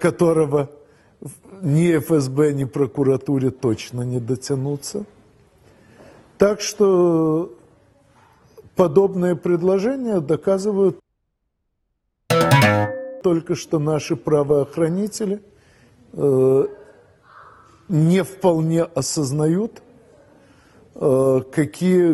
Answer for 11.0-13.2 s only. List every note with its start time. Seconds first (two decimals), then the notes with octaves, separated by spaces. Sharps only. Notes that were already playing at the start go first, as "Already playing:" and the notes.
12.30 E3
12.41 E2
12.51 C#3
12.62 G#2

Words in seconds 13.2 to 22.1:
только, что наши правоохранители э, не вполне осознают, э, какие